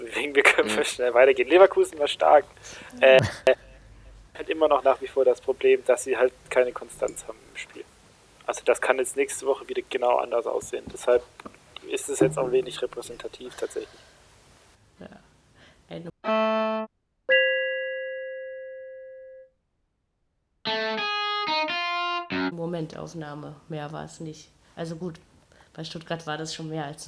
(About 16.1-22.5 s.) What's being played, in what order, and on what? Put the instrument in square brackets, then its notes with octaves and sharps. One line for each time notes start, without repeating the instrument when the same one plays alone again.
[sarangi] A3
[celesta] C5 G#6 B6 F7
[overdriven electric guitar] A3
G#4
D#4
F4
F#2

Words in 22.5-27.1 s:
Momentaufnahme, mehr war es nicht. Also gut, bei Stuttgart war das schon mehr als